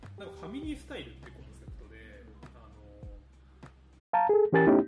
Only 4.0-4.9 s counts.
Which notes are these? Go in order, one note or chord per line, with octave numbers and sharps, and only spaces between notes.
F5 A5 A#5
G#4 A4
E3 C#4 G4 A#4 G#5 A6
A3 B3 C#4 D#4 E4 G4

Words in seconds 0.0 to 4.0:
なんかファミリースタイルっていうコンセプトであの